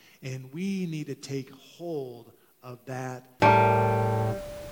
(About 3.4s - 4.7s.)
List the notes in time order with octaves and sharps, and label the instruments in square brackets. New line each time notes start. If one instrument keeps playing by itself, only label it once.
[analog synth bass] A2 [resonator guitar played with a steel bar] G3 [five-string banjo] A3 A#4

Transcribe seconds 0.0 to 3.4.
And we need to take hold of that